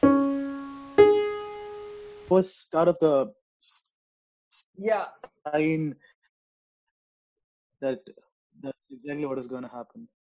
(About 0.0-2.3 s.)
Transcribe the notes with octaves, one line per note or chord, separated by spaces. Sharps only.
C#4
G#4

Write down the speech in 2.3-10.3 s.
was start of the yeah sign that that's exactly what is going to happen.